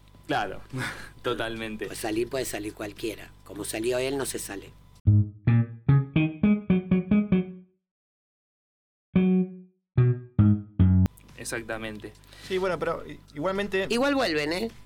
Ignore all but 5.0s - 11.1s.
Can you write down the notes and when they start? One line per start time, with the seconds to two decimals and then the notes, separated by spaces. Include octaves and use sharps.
5.07 G#2
5.47 A#2
5.89 C#3
6.16 D#3
6.43 G#3
6.70 F#3
6.91 F#3
7.11 G#3
7.32 F#3
9.16 F#3
9.97 B2
10.39 G#2
10.79 F#2